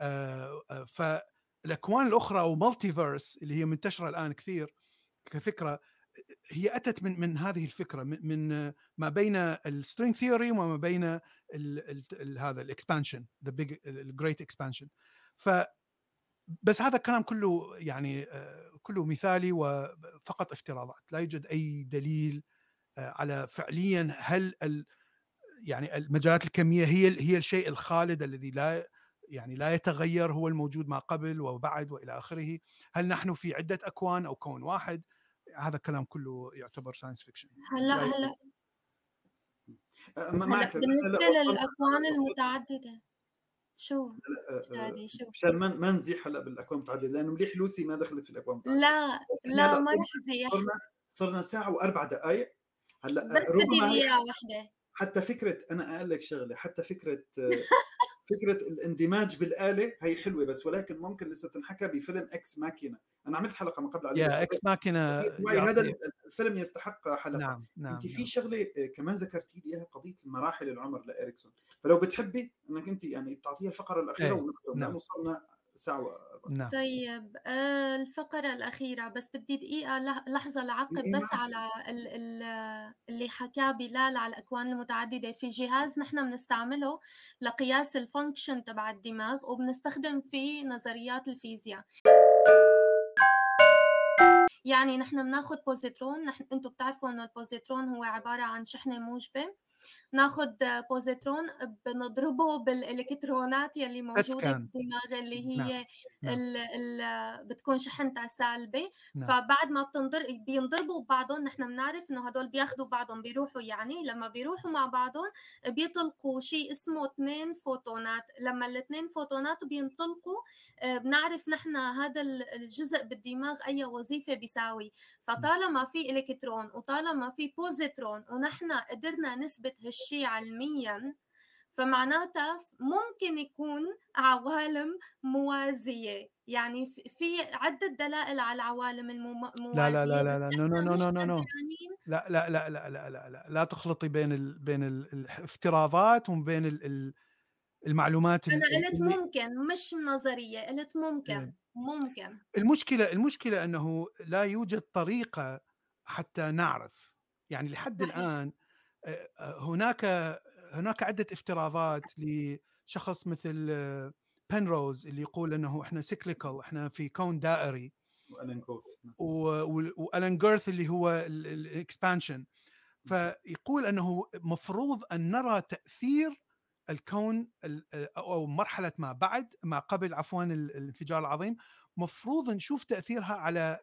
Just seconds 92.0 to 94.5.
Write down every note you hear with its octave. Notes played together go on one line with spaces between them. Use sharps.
A4 C5 D5 D#5 F5
A4 D#5 F#6
G5 C6 G6 G#6
D5 D#5 C6 F#6 C#7 F7
F4 F#5 G5 E6 G6 C7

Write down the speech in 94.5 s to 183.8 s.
يعني نحن بناخد بوزيترون نحن أنتم بتعرفوا إنه البوزيترون هو عبارة عن شحنة موجبة. ناخد بوزيترون بنضربه بالإلكترونات يلي موجودة. بالدماغ اللي نعم، هي نعم. ال ال بتكون شحنتها سالبة نعم. فبعد ما بتنضر بينضربوا ببعضهم نحن بنعرف إنه هدول بياخذوا بعضهم بيروحوا يعني لما بيروحوا مع بعضهم بيطلقوا شيء اسمه اثنين فوتونات لما الاثنين فوتونات بينطلقوا آه، بنعرف نحن هذا ال- الجزء بالدماغ أي وظيفة بيساوي فطالما في إلكترون وطالما في بوزيترون ونحن قدرنا نثبت هالشيء علميا فمعناتها ممكن يكون عوالم موازية. يعني في- عدة دلائل على العوالم الموازية لا لا لا لا لا إحنا no no no مش no no no قدرانين لا لا لا لا لا لا لا لا تخلطي بين ال بين ال الافتراضات وبين ال ال المعلومات أنا ال- قلت ممكن مش نظرية قلت ممكن إيه. ممكن. المشكلة المشكلة أنه لا يوجد طريقة حتى نعرف. يعني لحد صحيح. الآن هناك هناك عدة افتراضات لشخص مثل آه، Penrose اللي يقول إنه إحنا cyclical إحنا في كون دائري. و Alan Guth و- و- و Alan Guth اللي هو ال expansion فيقول إنه مفروض أن نرى تأثير الكون ال- أو مرحلة ما بعد ما قبل عفوا ال- الانفجار العظيم. مفروض نشوف تأثيرها على